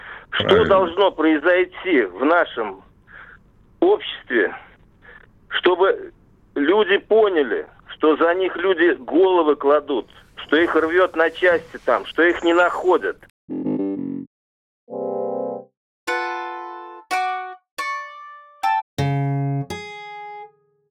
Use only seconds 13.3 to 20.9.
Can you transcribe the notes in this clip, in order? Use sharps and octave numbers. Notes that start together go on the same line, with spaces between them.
F1
G#1
G2
F#1
C3 G3 A#3 C4 G#4 B4
F4 A4 B4 F#5
F#4 F#5 D6
D5 C#6
G5 A5 E6
C#3
G#4